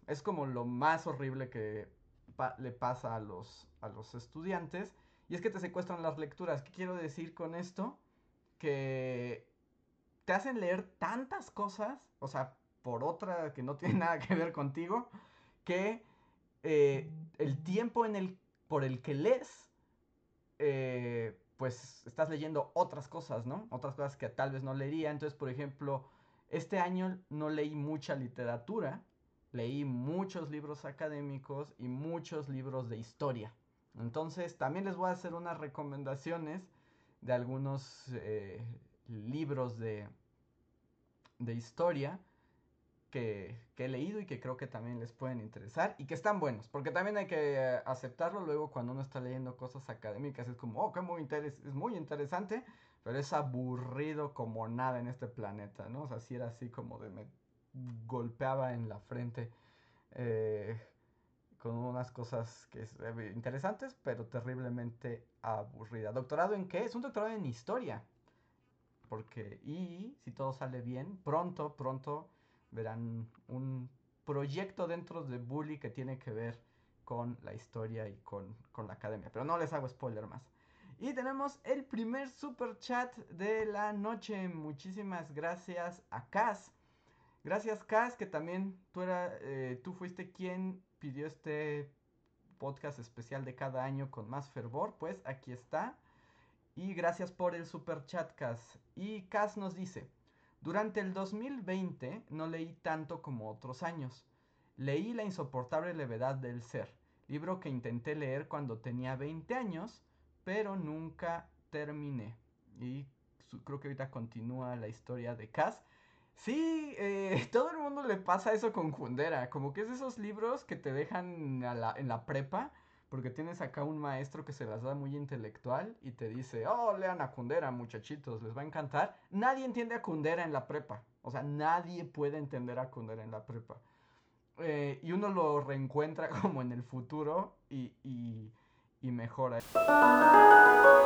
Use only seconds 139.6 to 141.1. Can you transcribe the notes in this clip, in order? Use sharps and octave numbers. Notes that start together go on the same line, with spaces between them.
E5
D4
B3
D#4
G#4
F#5
B4
C#5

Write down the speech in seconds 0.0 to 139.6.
Es como lo más horrible que le pasa a los, a los estudiantes. Y es que te secuestran las lecturas. ¿Qué quiero decir con esto? Que te hacen leer tantas cosas, o sea, por otra que no tiene nada que ver contigo, que eh, el tiempo en el, por el que lees, eh, pues estás leyendo otras cosas, ¿no? Otras cosas que tal vez no leería. Entonces, por ejemplo, este año no leí mucha literatura, leí muchos libros académicos y muchos libros de historia. Entonces también les voy a hacer unas recomendaciones de algunos eh, libros de, de historia que, he leído y que creo que también les pueden interesar y que están buenos, porque también hay que aceptarlo luego cuando uno está leyendo cosas académicas, es como, oh, que muy es muy interesante, pero es aburrido como nada en este planeta, ¿no? O sea, si era así como de me golpeaba en la frente eh, con unas cosas que es, eh, interesantes, pero terriblemente aburrida. ¿Doctorado en qué? Es un doctorado en historia. porque y si todo sale bien, pronto, pronto verán un proyecto dentro de Bully que tiene que ver con la historia y con, con la academia. Pero no les hago spoiler más. Y tenemos el primer super chat de la noche. Muchísimas gracias a Cas. Gracias Cas, que también tú, era, eh, tú fuiste quien pidió este podcast especial de cada año con más fervor. Pues aquí está. Y gracias por el super chat, Cas. Y Cas nos dice, durante el 2020 no leí tanto como otros años. Leí La insoportable levedad del ser, libro que intenté leer cuando tenía 20 años, pero nunca terminé. Y creo que ahorita continúa la historia de Cass. Sí, eh, todo el mundo le pasa eso con Kundera, como que es esos libros que te dejan en la prepa, porque tienes acá un maestro que se las da muy intelectual y te dice, oh, lean a Kundera, muchachitos, les va a encantar. Nadie entiende a Kundera en la prepa, o sea, nadie puede entender a Kundera en la prepa. Eh, y uno lo reencuentra como en el futuro y, y, mejora.